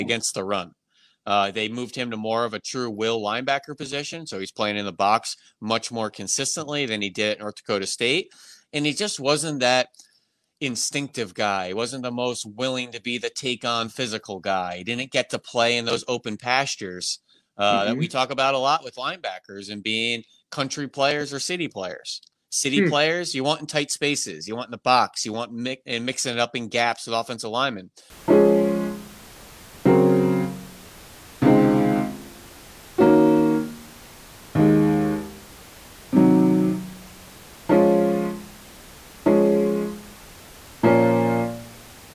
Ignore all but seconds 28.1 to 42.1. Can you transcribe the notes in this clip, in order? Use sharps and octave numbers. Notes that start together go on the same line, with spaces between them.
F3 G#3 C#4 G#4
C#3 F#3 C4 F#4 A#4
C#2 C3 D#3 G#3 C4
D#3 A#3 C#4 F#4
D#2 D#3 G#3
C3 D#3 F#3
F3 G#3 C#4 F4
F3 G#3 C#4 G#4
A#2 F3 A#3 C#4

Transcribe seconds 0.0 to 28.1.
against the run. Uh, they moved him to more of a true will linebacker position, so he's playing in the box much more consistently than he did at North Dakota State, and he just wasn't that instinctive guy. He wasn't the most willing to be the take on physical guy. He didn't get to play in those open pastures uh, that we talk about a lot with linebackers and being country players or city players. City Hmm. players, you want in tight spaces, you want in the box, you want mi- and mixing it up in gaps with offensive linemen.